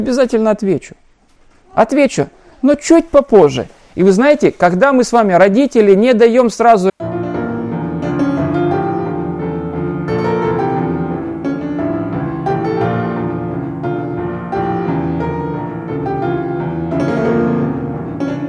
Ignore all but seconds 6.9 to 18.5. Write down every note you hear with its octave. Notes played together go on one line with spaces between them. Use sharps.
A#1 A#2 F3 E4
F4
D4
A1 G2 E3 A#3
E2 D3 F3
C#2 C#3 F3 D4
C#4
G1 G2 F3 E4
F4
A#1 A2 F3 G4
E2 D3 F3
E2 C#3 F3 A4
D2 C#3 F3
A#1 A#2 F3 A4
A4
A#4
F1 F2 E3 A4
G4
E2 D3 F3
A1 A2 E3
D2 D3 F3 C#4
D4
A1 G2 F3 E4
C#2 C#3 E3
A#1 A2 E3 G4
A4
G4
A#1 A#2 F3 F4
E2 D3 F3
C#2 C#3 E3
E1 E2 D3 F4
A#1 A#2 F3
A#1 A2 F3 G4
E2 C#3 E3
D2 D3 F3 A#4
A#1 A2 E3
E1 D2 C#3 F3 A4
G4
C#2 C#3 E3 F4
E2 E3
D2 C#3 F3 E4
C#4
A#3
A3
G1 F2 D3 F3 A#3
E1 D2 C#3
A1 G2 E3
C#4
C#3 E3 D4